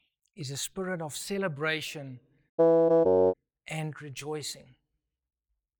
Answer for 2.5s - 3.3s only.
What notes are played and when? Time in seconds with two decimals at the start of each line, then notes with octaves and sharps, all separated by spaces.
2.59 E3
2.89 E3
3.05 F#2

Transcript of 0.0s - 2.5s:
is a spirit of celebration